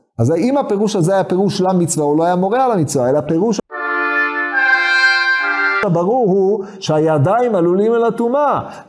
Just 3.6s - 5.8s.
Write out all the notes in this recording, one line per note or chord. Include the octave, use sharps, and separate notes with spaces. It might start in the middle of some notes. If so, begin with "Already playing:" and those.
D4 F4 A4 D5
F4 C5 G5
D4 G4 F5